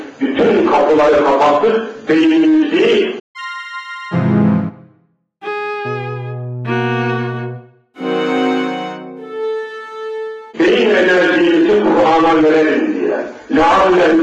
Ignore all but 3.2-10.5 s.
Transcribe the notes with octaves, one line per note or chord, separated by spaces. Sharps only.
C6 F6 A#6
G#2 C3 E3 F3 G#3
G#4
B2
A#3 F#4
D#3 F#3 C4 F#5
A4